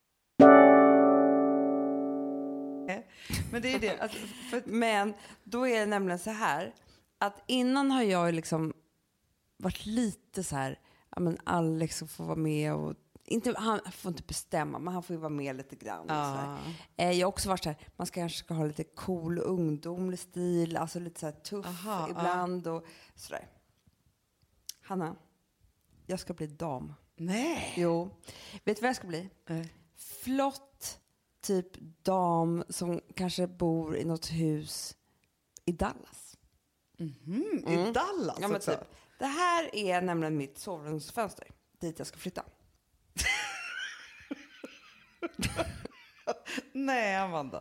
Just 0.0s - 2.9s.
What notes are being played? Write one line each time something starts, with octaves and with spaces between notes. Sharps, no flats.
C#4 G4 A4 D5 E5 F#5